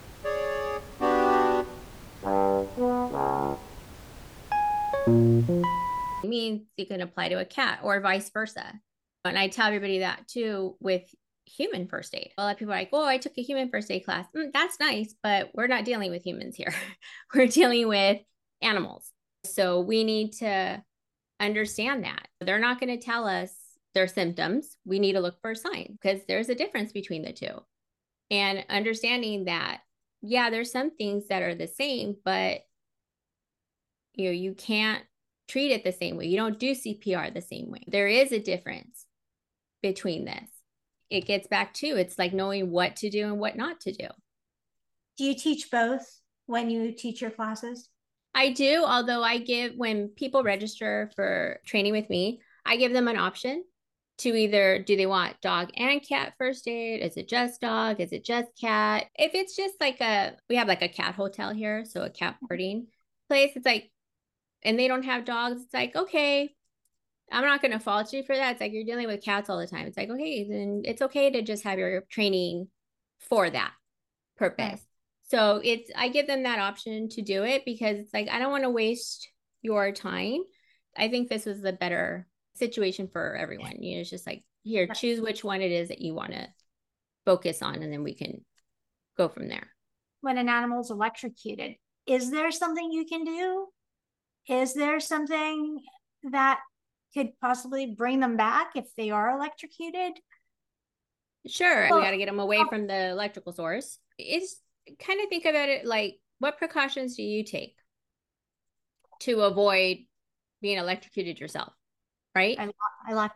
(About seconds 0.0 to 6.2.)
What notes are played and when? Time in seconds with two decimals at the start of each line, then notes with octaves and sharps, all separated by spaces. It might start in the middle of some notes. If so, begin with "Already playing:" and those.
0.24 G#4 C#5 D5
1.01 B3 D4 F#4 G4
2.23 G2
2.78 B3
3.11 C#2
4.52 G#5
4.93 C#5
5.07 A#2
5.49 F3
5.64 B5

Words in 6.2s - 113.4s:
means it can apply to a cat or vice versa. And I tell everybody that too with human first aid. A lot of people are like, oh, I took a human first aid class. Mm, that's nice, but we're not dealing with humans here. we're dealing with animals. So we need to understand that. They're not going to tell us their symptoms. We need to look for a sign because there's a difference between the two. And understanding that, yeah, there's some things that are the same, but you know, you can't treat it the same way. You don't do CPR the same way. There is a difference between this it gets back to it's like knowing what to do and what not to do. Do you teach both when you teach your classes? I do, although I give when people register for training with me, I give them an option to either do they want dog and cat first aid? Is it just dog? Is it just cat? If it's just like a, we have like a cat hotel here, so a cat mm-hmm. boarding place, it's like, and they don't have dogs, it's like, okay, I'm not going to fault you for that. It's like you're dealing with cats all the time. It's like, okay, then it's okay to just have your training for that purpose. So it's, I give them that option to do it because it's like, I don't want to waste your time. I think this was the better situation for everyone. You know, it's just like, here, choose which one it is that you want to focus on, and then we can go from there. When an animal's electrocuted, is there something you can do? Is there something that could possibly bring them back if they are electrocuted? Sure. Well, we got to get them away from the electrical source. It's kind of think about it like what precautions do you take to avoid being electrocuted yourself? Right? I, I lock